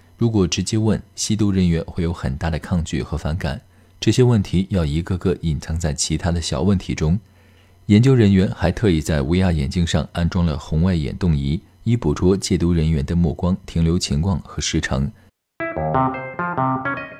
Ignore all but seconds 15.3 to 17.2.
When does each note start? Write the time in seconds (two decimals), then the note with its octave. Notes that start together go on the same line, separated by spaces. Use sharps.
15.60 E4
15.77 D#2
15.94 C3
16.14 C5
16.39 F3
16.58 C3
16.85 C#4
16.97 D#5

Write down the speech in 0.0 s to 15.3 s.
如果直接问，吸毒人员会有很大的抗拒和反感，这些问题要一个个隐藏在其他的小问题中。” 研究人员还特意在 VR 眼镜上安装了红外眼动仪，以捕捉戒毒人员的目光停留情况和时长，